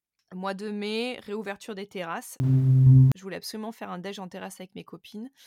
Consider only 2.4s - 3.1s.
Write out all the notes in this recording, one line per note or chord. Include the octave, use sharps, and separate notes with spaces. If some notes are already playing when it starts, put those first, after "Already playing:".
Already playing: C3
C3